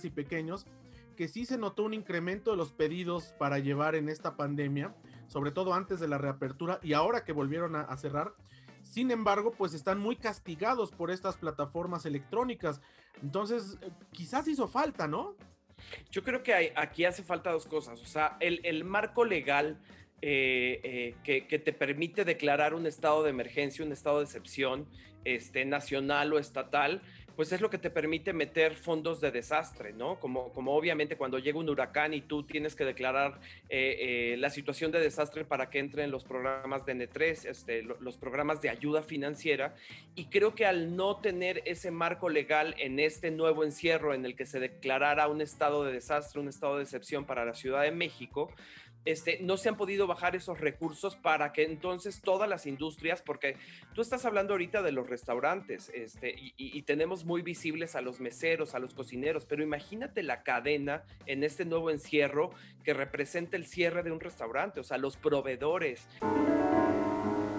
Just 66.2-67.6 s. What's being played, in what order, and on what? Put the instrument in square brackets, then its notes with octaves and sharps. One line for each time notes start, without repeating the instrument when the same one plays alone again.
[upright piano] G#2 G#3 A4
D4
E4
F#4
G#2 E4
G#3
G#2 G#3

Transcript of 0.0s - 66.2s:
y pequeños, que sí se notó un incremento de los pedidos para llevar en esta pandemia, sobre todo antes de la reapertura y ahora que volvieron a cerrar. Sin embargo, pues están muy castigados por estas plataformas electrónicas. Entonces, eh, quizás hizo falta, ¿no? Yo creo que aquí hace falta dos cosas. O sea, el, marco legal eh, eh, que, te permite declarar un estado de emergencia, un estado de excepción, este, nacional o estatal, pues es lo que te permite meter fondos de desastre, ¿no? Como, como obviamente cuando llega un huracán y tú tienes que declarar eh, eh, la situación de desastre para que entren los programas de N3, este, los programas de ayuda financiera. Y creo que al no tener ese marco legal en este nuevo encierro en el que se declarara un estado de desastre, un estado de excepción para la Ciudad de México, este, no se han podido bajar esos recursos para que entonces todas las industrias, porque tú estás hablando ahorita de los restaurantes este, y, tenemos muy visibles a los meseros, a los cocineros, pero imagínate la cadena en este nuevo encierro que representa el cierre de un restaurante, o sea, los proveedores,